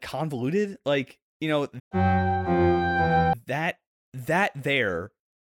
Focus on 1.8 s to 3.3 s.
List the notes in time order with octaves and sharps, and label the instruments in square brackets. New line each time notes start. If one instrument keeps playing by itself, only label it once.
[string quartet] F#2 F#3 [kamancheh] G5
[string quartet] F2 F3 [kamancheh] G5
[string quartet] E2 E3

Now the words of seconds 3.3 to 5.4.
that that there